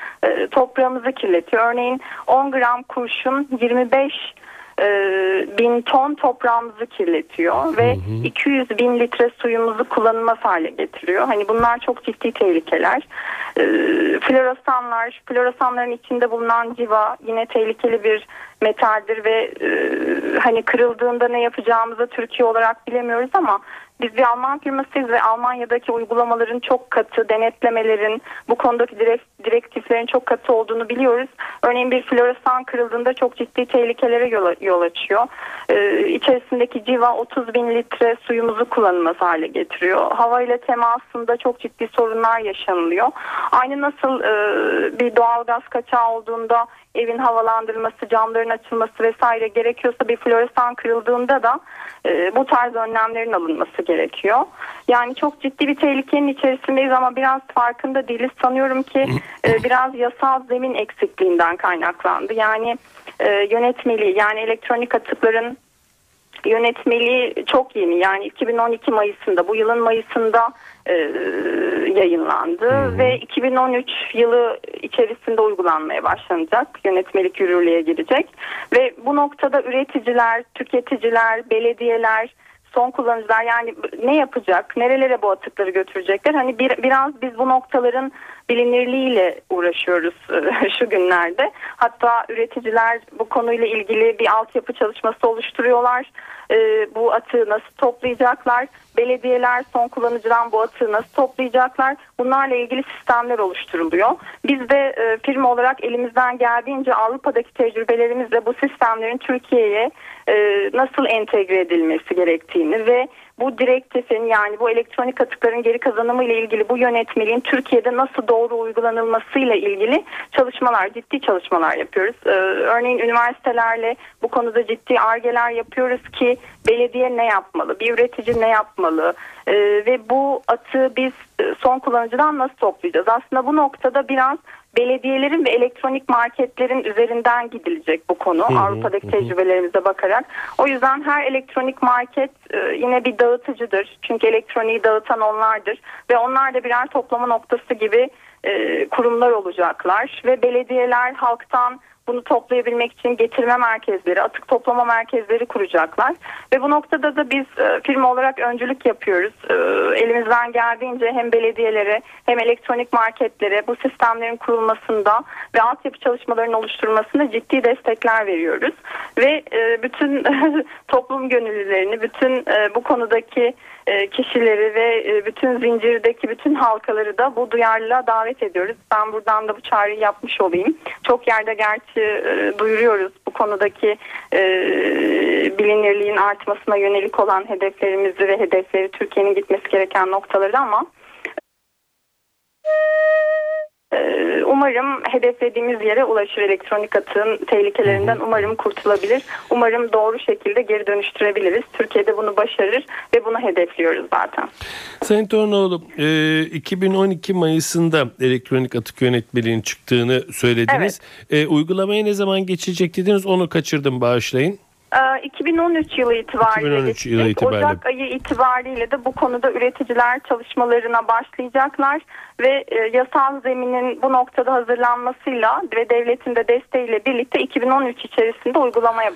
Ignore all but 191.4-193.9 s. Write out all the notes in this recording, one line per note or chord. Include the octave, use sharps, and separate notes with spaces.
D#5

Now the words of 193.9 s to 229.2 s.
umarım hedeflediğimiz yere ulaşır elektronik atığın tehlikelerinden umarım kurtulabilir. Umarım doğru şekilde geri dönüştürebiliriz. Türkiye'de bunu başarır ve bunu hedefliyoruz zaten. Sayın Tornoğlu 2012 e, Mayıs'ında elektronik atık yönetmeliğinin çıktığını söylediniz. Evet. E, uygulamaya ne zaman geçecek dediniz onu kaçırdım bağışlayın. 2013 yılı itibariyle 2013 yılı itibariyle. Ocak ayı itibariyle de bu konuda üreticiler çalışmalarına başlayacaklar ve e, yasal zeminin bu noktada hazırlanmasıyla ve devletin de desteğiyle birlikte 2013 içerisinde uygulamaya